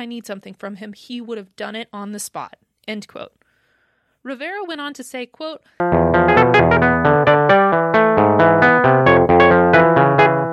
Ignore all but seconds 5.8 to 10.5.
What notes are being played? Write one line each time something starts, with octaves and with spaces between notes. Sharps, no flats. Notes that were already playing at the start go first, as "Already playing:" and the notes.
Already playing: F3
E2
F3
G#4
B2 A4
G#4
E2
A#4
B3
D3
D3 D5
G3 D5
E3
A3
G#2
E3
B3
C3
F2 C#5
F2
C#5
F3
E3 B4
C#3
E3 G#4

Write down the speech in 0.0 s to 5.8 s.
need something from him, he would have done it on the spot. End quote. Rivera went on to say, quote,